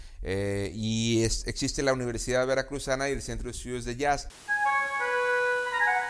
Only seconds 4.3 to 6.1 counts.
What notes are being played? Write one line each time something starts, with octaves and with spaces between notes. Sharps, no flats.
G#5
C#5
C#5
B4
B5
A#5
G#5
F#5